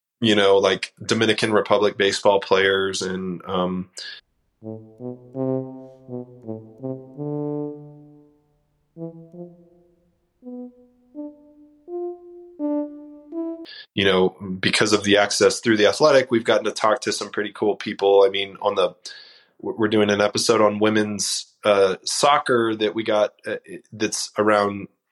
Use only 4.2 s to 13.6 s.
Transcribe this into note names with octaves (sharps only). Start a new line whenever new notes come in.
A2
B2
C3
B2
A2
C3
D3
E3
F3
B3
D4
F4
D4
E4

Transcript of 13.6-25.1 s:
you know, because of the access through the athletic, we've gotten to talk to some pretty cool people. I mean, on the, we're doing an episode on women's uh, soccer that we got uh, that's around